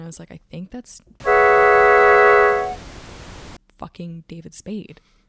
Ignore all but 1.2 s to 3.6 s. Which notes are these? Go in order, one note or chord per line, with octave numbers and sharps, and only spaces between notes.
G#4 B4 C#5 E5 F#5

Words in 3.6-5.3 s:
fucking David Spade.